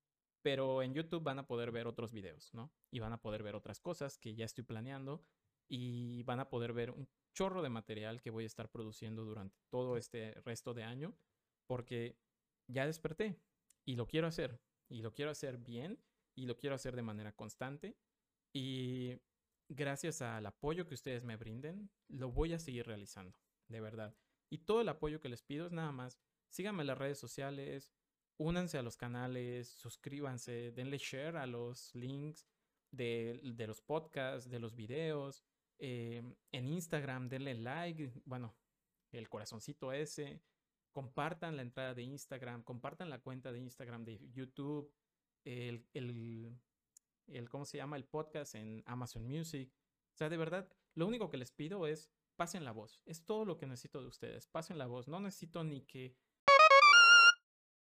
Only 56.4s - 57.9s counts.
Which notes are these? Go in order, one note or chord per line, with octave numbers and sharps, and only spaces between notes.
C#5
D#5
C#5
D6
F6